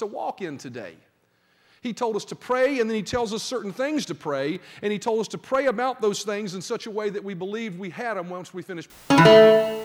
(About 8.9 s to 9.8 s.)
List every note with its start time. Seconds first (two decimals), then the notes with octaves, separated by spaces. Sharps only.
9.10 C#4
9.18 E3
9.25 A3